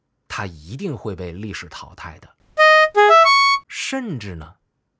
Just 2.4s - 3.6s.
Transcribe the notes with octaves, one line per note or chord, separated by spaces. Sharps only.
D#5
G#4
E5
C#6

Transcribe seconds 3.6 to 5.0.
甚至呢，